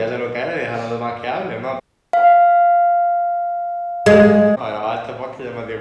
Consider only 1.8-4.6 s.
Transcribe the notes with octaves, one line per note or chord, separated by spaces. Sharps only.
F5
G#3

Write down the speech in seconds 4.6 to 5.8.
para grabar este podcast ya me ha